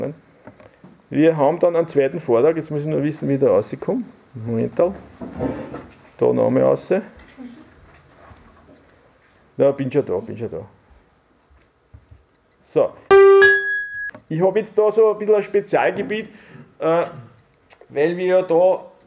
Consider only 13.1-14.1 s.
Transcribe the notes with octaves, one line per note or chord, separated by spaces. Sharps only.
G4
G#6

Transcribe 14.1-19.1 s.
ich habe jetzt da so ein bisschen ein Spezialgebiet, äh, weil wir ja da